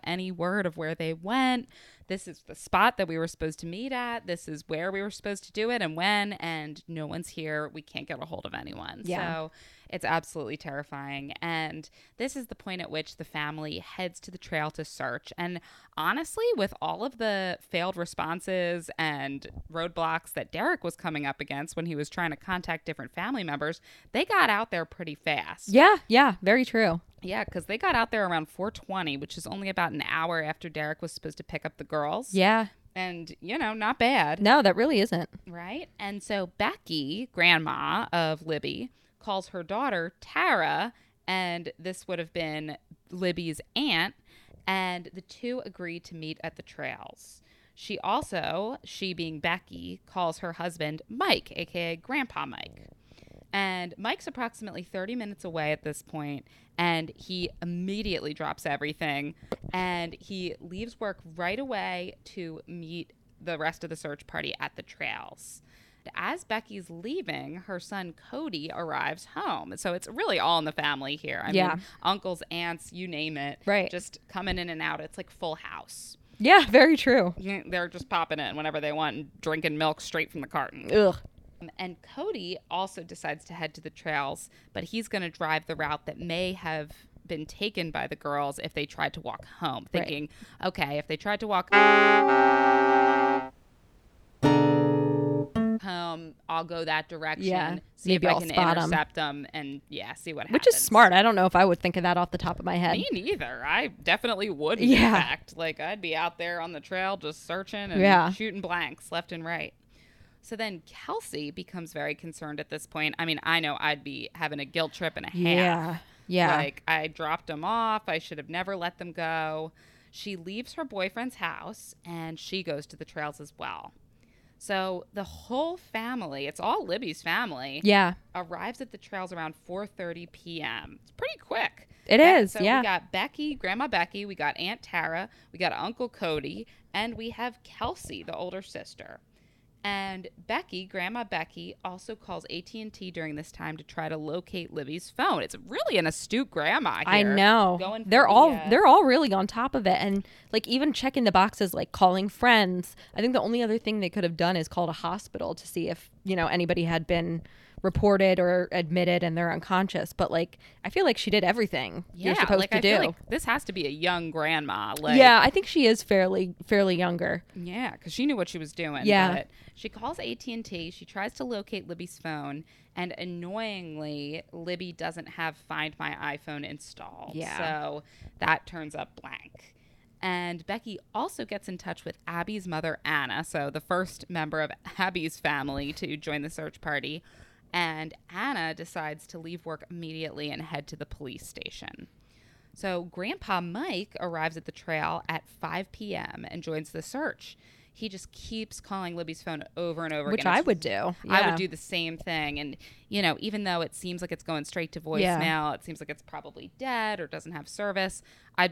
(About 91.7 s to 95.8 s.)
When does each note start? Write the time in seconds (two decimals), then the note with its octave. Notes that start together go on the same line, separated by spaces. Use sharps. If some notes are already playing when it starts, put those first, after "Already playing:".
91.73 G#3 C#4 G4
92.28 C3
94.43 B2 D3 D4 G#4 A#5
95.55 A3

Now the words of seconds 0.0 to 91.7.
any word of where they went? This is the spot that we were supposed to meet at. This is where we were supposed to do it and when, and no one's here. We can't get a hold of anyone. Yeah. So it's absolutely terrifying. And this is the point at which the family heads to the trail to search. And honestly, with all of the failed responses and roadblocks that Derek was coming up against when he was trying to contact different family members, they got out there pretty fast. Yeah, yeah, very true. Yeah, because they got out there around 420, which is only about an hour after Derek was supposed to pick up the girls. Yeah. And, you know, not bad. No, that really isn't. Right. And so Becky, grandma of Libby, calls her daughter Tara, and this would have been Libby's aunt, and the two agree to meet at the trails. She also, she being Becky, calls her husband Mike, aka Grandpa Mike. And Mike's approximately 30 minutes away at this point, and he immediately drops everything and he leaves work right away to meet the rest of the search party at the trails. As Becky's leaving, her son Cody arrives home. So it's really all in the family here. I Yeah. mean, uncles, aunts, you name it. Right. Just coming in and out. It's like full house. Yeah, very true. They're just popping in whenever they want and drinking milk straight from the carton. Ugh. And Cody also decides to head to the trails, but he's going to drive the route that may have been taken by the girls if they tried to walk home, Right. thinking, okay, if they tried to walk